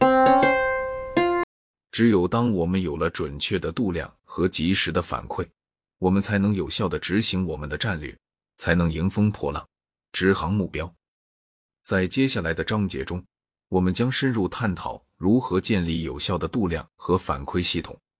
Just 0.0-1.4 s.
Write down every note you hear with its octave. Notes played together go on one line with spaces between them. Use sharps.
C4
C#4
C5
F4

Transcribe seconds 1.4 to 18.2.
只有当我们有了准确的度量和及时的反馈，我们才能有效的执行我们的战略，才能迎风破浪，直航目标。在接下来的章节中，我们将深入探讨如何建立有效的度量和反馈系统，